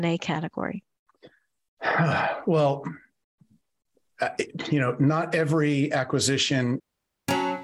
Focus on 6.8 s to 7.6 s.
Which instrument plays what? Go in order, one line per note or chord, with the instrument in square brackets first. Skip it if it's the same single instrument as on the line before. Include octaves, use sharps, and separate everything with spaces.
[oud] F#3 C#4 [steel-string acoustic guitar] A5 A#5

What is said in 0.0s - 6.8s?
A category? well, uh, you know, not every acquisition